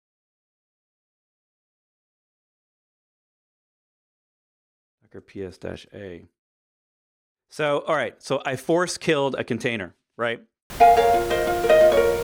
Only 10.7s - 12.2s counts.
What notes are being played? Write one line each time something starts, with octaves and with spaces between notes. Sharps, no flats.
A#4 F5 G#5
A#4 C#5 F5
F4
A#4 C5 D#5
F4
A#4
C5 D#5
F4
C#5
A#4